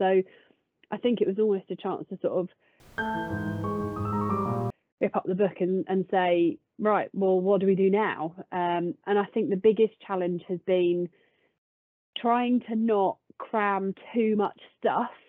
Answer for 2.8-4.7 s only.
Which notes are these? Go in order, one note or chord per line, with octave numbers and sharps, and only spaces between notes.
A3 G6
E3
G#2
E3
G#3 C#6
G#2
G#2 D#6
E6
G#3 A#5
C#6
G3 D6
A#2